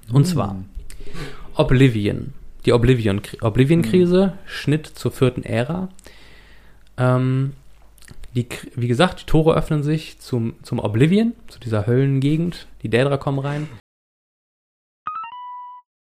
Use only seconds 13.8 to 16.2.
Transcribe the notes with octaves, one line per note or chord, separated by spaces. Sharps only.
D#6
E6
A#5
B5